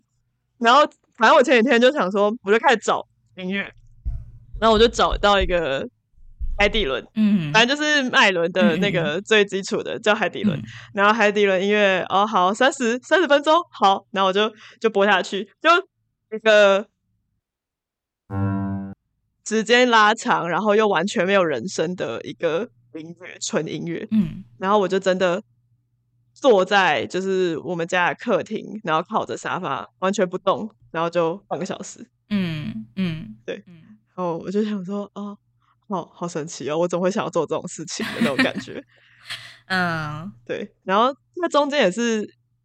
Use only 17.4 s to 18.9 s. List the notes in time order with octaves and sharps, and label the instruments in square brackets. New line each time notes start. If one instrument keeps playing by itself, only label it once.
[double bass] G2